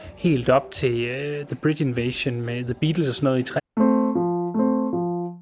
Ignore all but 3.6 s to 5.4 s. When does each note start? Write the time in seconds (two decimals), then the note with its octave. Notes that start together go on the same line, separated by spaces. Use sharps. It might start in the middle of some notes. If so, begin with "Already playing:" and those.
3.77 A3 C4
4.15 F3
4.54 A3 C4
4.93 F3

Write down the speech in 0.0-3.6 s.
helt op til øh, The Bridge Invasion med The Beatles og sådan noget i 60'erne